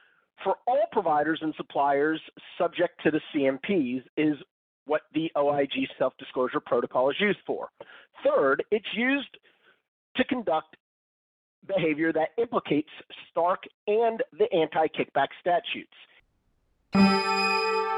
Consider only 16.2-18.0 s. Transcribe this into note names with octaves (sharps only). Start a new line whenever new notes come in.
G3 G4 A4 D#7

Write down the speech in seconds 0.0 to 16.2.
For all providers and suppliers subject to the CMPs is what the OIG self disclosure protocol is used for. Third, it's used to conduct behavior that implicates Stark and the anti kickback statutes.